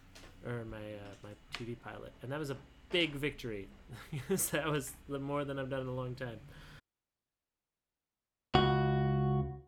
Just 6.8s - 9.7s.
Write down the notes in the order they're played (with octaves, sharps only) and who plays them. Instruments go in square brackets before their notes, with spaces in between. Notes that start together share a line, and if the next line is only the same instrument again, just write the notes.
[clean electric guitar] C#2 F#4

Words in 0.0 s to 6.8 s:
or my uh, my TV pilot, and that was a big victory because that was the more than I've done in a long time.